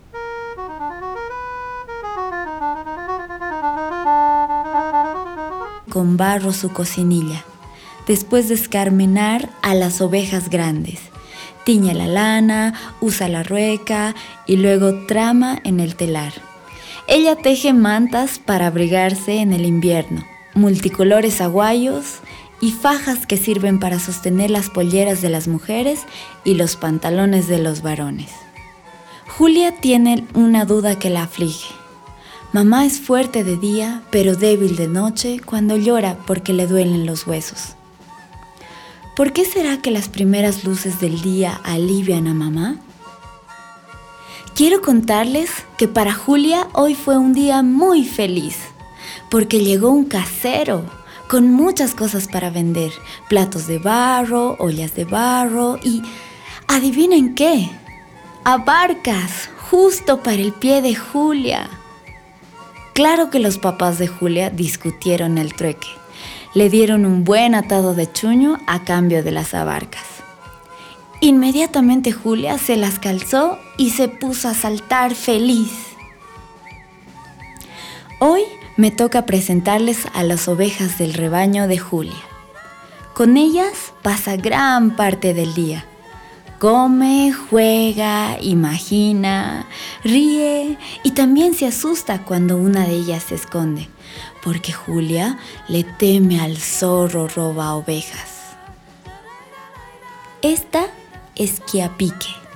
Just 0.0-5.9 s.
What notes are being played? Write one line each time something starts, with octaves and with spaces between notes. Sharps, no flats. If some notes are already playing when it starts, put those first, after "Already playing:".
A#4
F#4
D#4
D4
F4
F#4
A#4
B4
A#4
G#4
F#4
F4
D#4
D4
D#4
D#4
F4
F#4
F4
F4
F4
D#4
D4
D#4
F4
D4
D4
D#4
D4
D#4
D4
D#4
F#4
F4
D#4
F#4
A#4
G#4